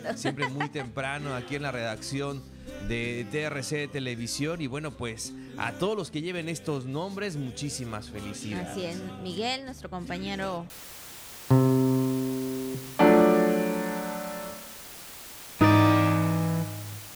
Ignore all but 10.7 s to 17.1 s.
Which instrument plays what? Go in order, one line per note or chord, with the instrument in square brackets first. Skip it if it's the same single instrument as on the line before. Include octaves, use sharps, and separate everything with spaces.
[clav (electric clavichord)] C3
[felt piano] F3 F#3 A3 D4 D5
[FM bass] G#2 [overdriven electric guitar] E3 D5 [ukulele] D#4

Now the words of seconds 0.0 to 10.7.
siempre muy temprano aquí en la redacción de TRC Televisión y bueno, pues a todos los que lleven estos nombres, muchísimas felicidades. Así es, Miguel, nuestro compañero.